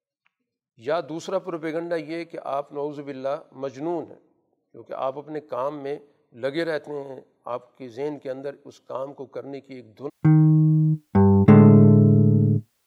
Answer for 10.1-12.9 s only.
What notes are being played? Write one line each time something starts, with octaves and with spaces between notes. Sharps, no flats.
D#3
G2
A2 D3 G#3 A3